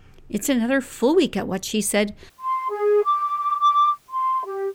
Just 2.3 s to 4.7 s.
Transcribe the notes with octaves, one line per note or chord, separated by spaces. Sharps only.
C6
G#4
D6
D6
C6
G4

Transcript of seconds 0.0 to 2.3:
It's another full week at What She Said